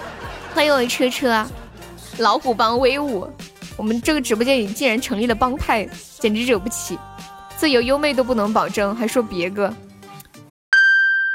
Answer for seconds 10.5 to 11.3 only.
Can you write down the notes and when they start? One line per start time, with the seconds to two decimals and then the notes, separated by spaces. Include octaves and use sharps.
10.73 G6